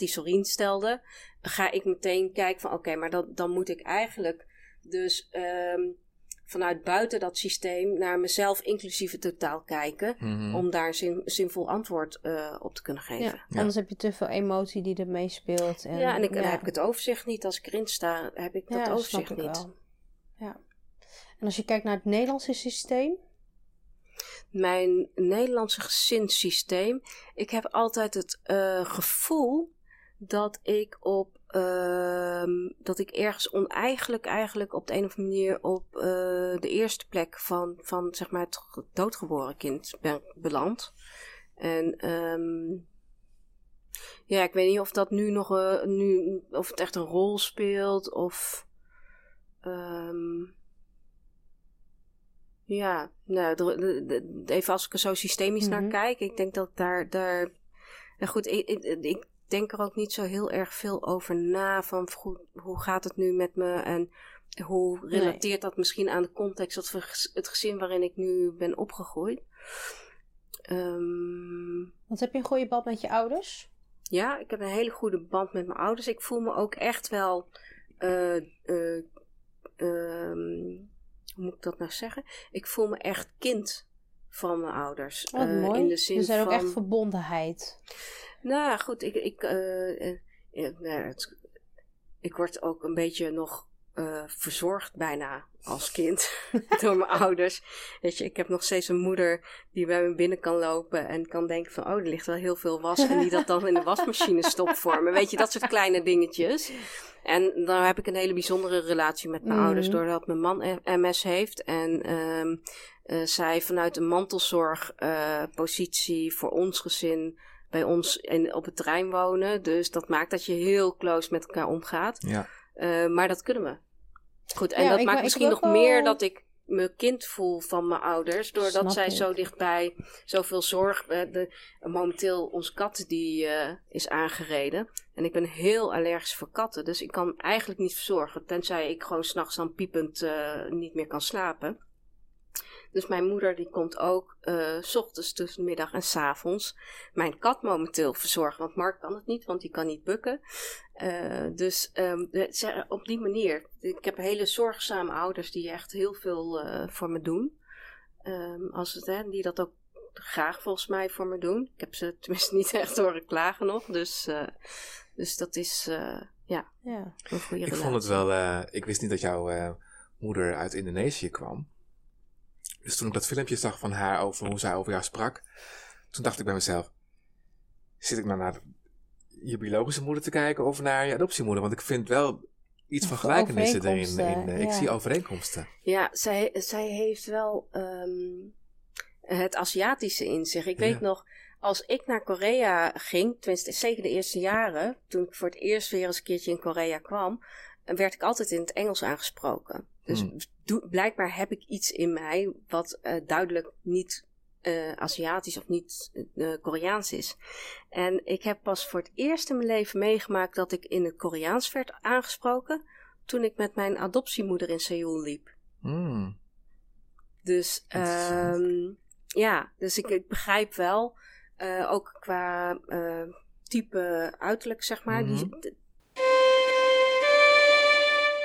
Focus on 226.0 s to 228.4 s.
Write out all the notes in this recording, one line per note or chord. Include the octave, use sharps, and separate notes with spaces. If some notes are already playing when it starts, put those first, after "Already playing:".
C5
C5
D5